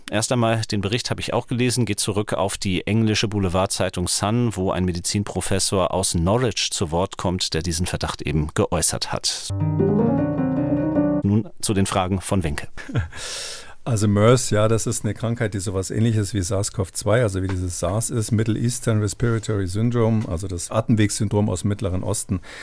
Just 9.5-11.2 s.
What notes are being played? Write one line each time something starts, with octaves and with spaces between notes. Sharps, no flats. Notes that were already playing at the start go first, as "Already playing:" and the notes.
Already playing: G2
D#3
F#3 G3
G#3
C2 A#3
C#4
F#3 D4
F#3 C4
C2 D4
D4
F#3
D#4
F#3 D4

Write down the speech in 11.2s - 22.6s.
Nun zu den Fragen von Wenke. Also MERS, ja, das ist eine Krankheit, die sowas ähnliches wie SARS-CoV-2, also wie dieses SARS ist, Middle Eastern Respiratory Syndrome, also das Atemwegssyndrom aus dem Mittleren Osten,